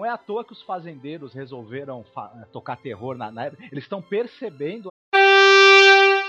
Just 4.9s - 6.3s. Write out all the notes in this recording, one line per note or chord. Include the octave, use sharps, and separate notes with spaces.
G4